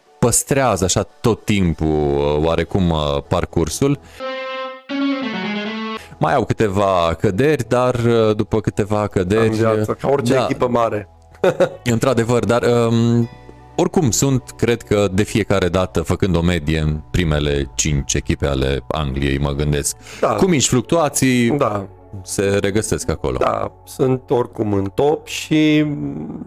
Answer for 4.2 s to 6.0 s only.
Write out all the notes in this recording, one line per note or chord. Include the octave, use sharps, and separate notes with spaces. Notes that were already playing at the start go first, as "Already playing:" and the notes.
Already playing: C4
C#4
C#4
C4
A3
F#3
G#3
G#3
A3